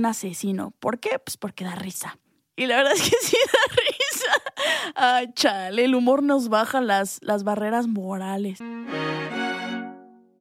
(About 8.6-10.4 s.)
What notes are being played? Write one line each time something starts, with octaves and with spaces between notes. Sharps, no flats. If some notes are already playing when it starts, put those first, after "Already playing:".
Already playing: A#3
D#3 F#3 C#4 D#5
F#3 A#3 C#4 F#5